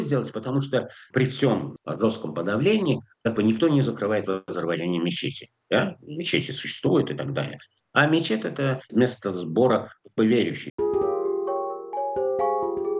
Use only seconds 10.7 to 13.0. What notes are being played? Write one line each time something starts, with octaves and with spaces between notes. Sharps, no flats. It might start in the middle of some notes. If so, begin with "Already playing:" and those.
F4 G#4
G4
F4 A#4 C#5
G4
A#4 C#5 G5 C#6
A#4
C#5 G#5
G4 C5
G#4 F5 G#5 C#6
F4 G4
G4
G#4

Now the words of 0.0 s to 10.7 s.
сделать? Потому что при всем жестком подавлении как бы никто не закрывает в Азербайджане мечети. Да? Мечети существуют и так далее. А мечеть– это место сбора поверующих.